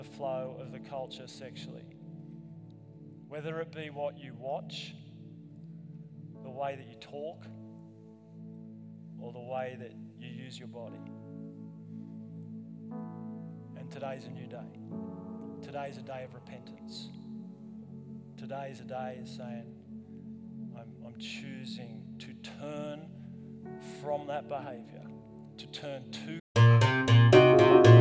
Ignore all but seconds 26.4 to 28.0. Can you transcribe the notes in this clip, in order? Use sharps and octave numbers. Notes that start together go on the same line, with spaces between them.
A#2
C3
A#2
C3 D#4 F#4
F4 G#4
C3
F4
D#4 F#4
A#2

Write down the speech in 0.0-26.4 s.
flow of the culture sexually. Whether it be what you watch, the way that you talk, or the way that you use your body. And today's a new day. Today's a day of repentance. Today is a day of saying, I'm, I'm choosing to turn from that behavior, to turn to